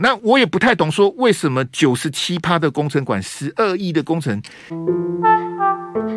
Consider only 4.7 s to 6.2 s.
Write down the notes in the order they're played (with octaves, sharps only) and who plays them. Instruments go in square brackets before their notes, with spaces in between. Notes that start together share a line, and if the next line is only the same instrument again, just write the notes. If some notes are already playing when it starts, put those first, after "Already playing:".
Already playing: [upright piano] E3
F3
[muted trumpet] A4
G4
[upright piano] A3